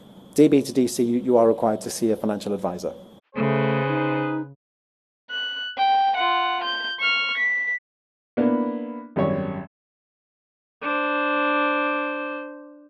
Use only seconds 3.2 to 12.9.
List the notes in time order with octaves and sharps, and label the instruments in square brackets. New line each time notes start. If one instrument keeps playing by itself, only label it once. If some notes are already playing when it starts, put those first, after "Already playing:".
[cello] C#3 [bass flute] A3 [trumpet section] G#4 B4 C5
[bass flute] D#4
[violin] F#6
G5
F4 F#5
G6
C#6 F6
B6
[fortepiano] A#3 B3 D4 E4
G#1 F#2 G3 C#5
[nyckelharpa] D4 C5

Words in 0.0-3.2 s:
DB to DC, you, you, are required to see a financial advisor.